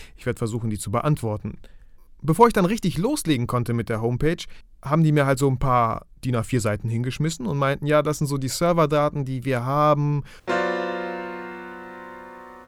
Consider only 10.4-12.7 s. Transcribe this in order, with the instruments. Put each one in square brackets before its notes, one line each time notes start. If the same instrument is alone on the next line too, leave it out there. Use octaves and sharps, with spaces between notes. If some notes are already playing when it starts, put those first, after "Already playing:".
[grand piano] F#3 B3 F4 C5 D5 F5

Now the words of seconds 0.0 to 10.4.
Ich werde versuchen, die zu beantworten. Bevor ich dann richtig loslegen konnte mit der Homepage, haben die mir halt so ein paar DIN A4 Seiten hingeschmissen und meinten, ja, das sind so die Serverdaten, die wir haben